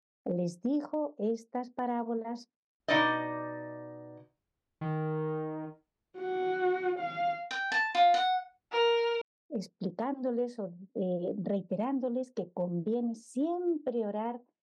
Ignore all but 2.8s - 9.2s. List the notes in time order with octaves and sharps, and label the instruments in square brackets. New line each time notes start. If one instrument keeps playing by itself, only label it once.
[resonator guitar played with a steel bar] B2 D#4 D5 D#5
[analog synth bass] D#3
[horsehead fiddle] F#4
F5
[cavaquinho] G5
A5
F4
F#5
[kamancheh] A#4